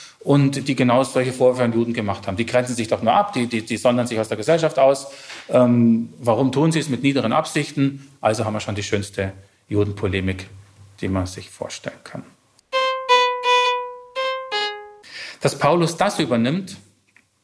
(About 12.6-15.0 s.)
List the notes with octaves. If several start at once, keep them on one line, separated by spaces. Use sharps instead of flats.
C5
B4
B4
C5
G#4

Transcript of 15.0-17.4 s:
Dass Paulus das übernimmt,